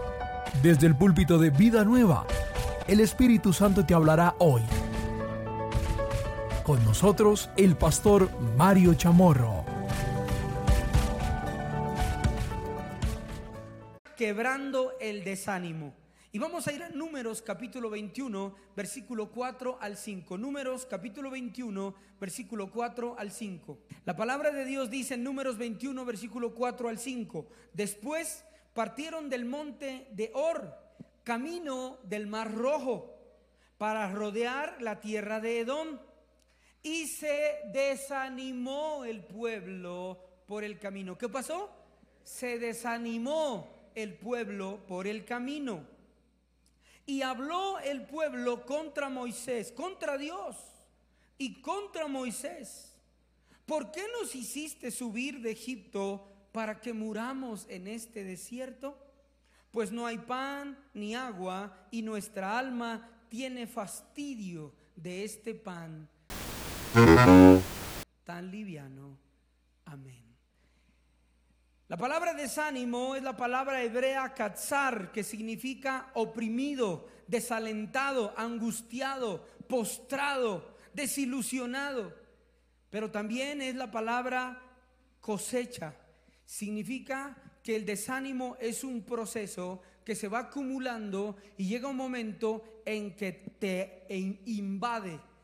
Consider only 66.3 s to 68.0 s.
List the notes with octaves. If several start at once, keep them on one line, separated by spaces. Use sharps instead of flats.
A#2
E2
B2
F#2